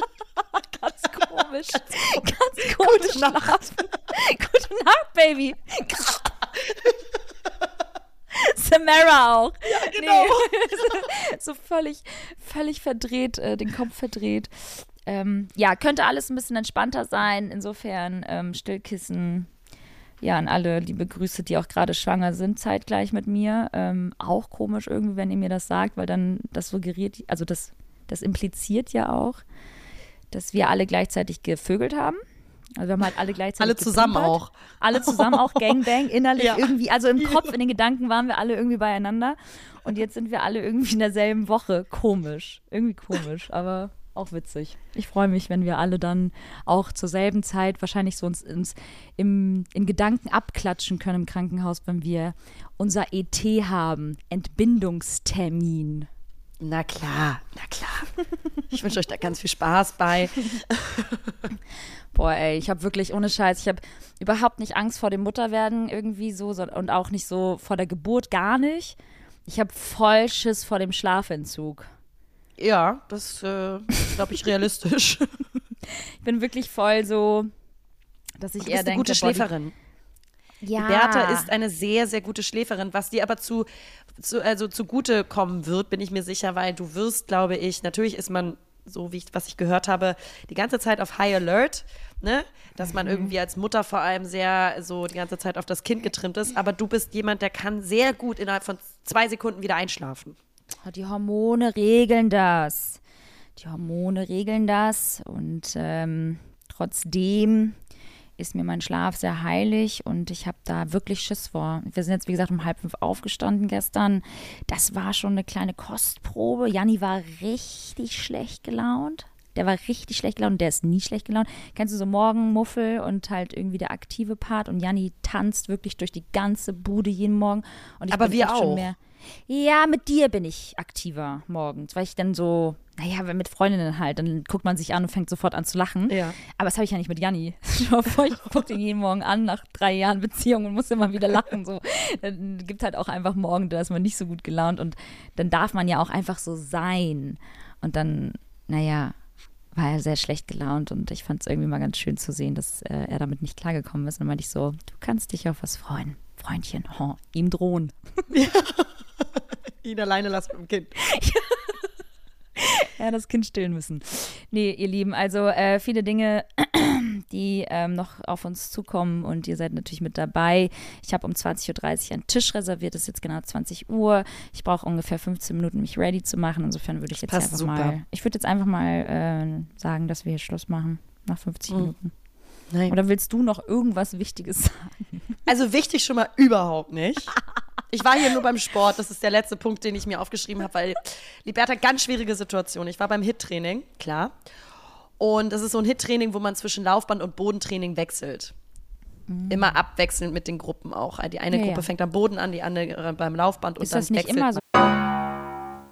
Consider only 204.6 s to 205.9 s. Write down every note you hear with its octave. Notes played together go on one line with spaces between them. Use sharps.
C#2 C#5 B5 D#6 F#6